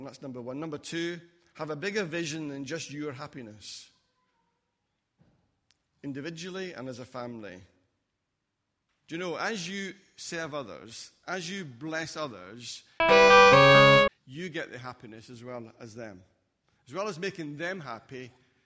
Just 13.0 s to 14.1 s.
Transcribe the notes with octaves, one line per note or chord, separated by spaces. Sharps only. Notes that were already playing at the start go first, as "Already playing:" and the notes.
Already playing: E4
G3 B4
G4
C#3 C#5
G#3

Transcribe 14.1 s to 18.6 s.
you get the happiness as well as them. As well as making them happy,